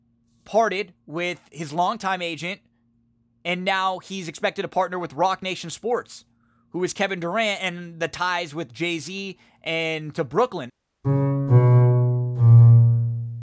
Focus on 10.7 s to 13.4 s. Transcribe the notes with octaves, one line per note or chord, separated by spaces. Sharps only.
C#3
B2
A#2